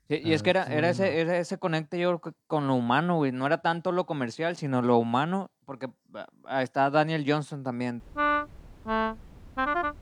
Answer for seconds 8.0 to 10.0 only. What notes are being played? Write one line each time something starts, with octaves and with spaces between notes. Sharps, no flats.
D4
A3
C4
D4
F4
D4